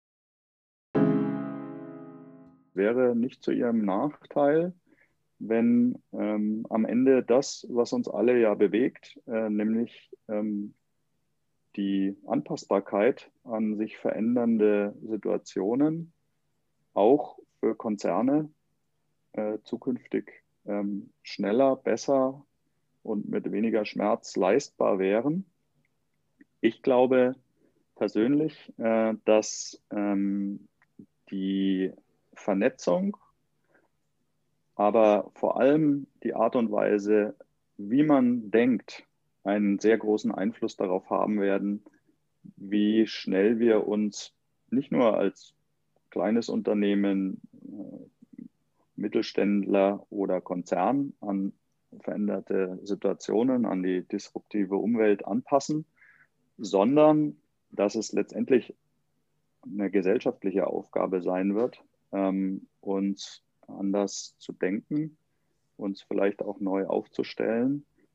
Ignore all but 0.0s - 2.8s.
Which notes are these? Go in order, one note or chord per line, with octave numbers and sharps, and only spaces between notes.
C#3 E3 G#3 C4